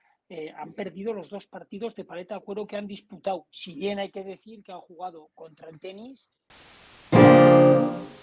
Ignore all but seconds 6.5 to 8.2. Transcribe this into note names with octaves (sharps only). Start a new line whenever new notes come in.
C#3 F3 A#3 D4 G4